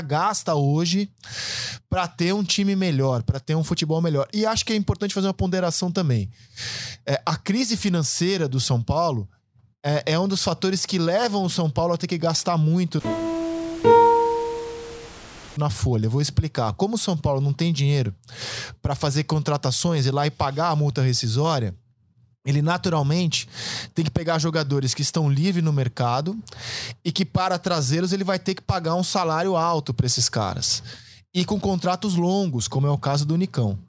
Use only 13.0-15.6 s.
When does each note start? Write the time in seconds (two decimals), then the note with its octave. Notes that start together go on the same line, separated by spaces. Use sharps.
13.04 E4
13.84 A#4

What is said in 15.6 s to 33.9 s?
na folha. Vou explicar. Como o São Paulo não tem dinheiro para fazer contratações e lá e pagar a multa rescisória, ele naturalmente tem que pegar jogadores que estão livres no mercado e que para trazê-los ele vai ter que pagar um salário alto para esses caras. E com contratos longos, como é o caso do Nicão.